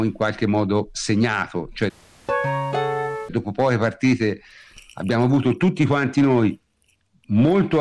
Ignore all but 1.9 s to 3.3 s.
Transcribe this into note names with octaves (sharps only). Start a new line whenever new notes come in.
B4 C#5 A5
C#3 A#5
G#4 A4 F#5